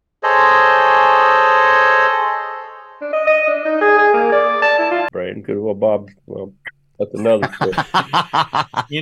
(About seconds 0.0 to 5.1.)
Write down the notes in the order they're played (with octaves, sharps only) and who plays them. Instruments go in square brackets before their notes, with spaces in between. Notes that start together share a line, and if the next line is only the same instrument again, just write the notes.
[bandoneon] G#4 A4 C5 C#5 D#5
[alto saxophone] D4
D#5
D#5
D4
D#4
G#4
G#4
A#3
D5
A5
E4
F4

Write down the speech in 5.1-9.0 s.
brain because well, Bob, well, that's another story. You